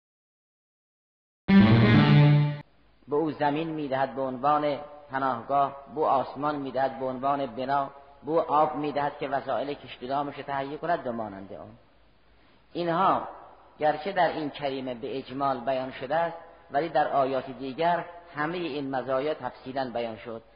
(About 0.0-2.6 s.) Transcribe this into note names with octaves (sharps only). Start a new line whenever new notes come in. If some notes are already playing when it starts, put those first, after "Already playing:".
G3
A2
A#2
G#3
D3